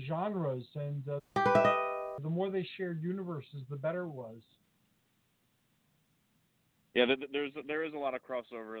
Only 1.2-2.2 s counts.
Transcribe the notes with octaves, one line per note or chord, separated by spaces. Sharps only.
G4
B4
E5
D#5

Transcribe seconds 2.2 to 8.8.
the more they shared universes, the better it was. Yeah, th- th- there's there is a lot of crossover,